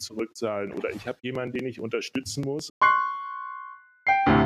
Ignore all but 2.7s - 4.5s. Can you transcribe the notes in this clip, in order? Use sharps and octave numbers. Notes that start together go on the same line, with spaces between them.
C6 C#6 F#6 C7
G5 C7
D2 A2 C3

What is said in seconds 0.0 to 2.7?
zurückzahlen oder ich habe jemanden, den ich unterstützen muss.